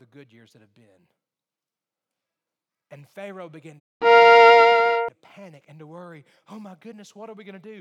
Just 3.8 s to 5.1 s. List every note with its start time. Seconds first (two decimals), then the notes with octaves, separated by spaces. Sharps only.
4.04 A#4 F5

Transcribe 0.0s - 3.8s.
good years that have been. And Pharaoh began